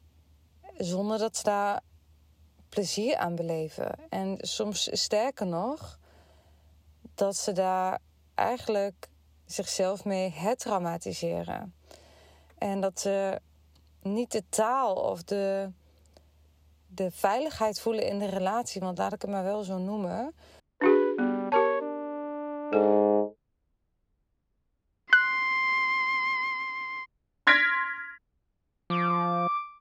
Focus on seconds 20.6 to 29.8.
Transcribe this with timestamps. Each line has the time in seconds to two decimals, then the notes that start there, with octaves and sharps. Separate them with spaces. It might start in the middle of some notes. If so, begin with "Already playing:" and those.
20.81 D4 F#4 G#4 B4
21.18 G3 B3
21.52 G4 A#4 C#5 A5
21.81 D4
22.73 G#2 A4
25.13 C6 F#6
27.47 C6 F6 G#6 A#6 B6 D7
28.90 F3 D6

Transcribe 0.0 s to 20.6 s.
zonder dat ze daar plezier aan beleven. En soms sterker nog, dat ze daar eigenlijk zichzelf mee hertraumatiseren. En dat ze niet de taal of de, de veiligheid voelen in de relatie, want laat ik het maar wel zo noemen,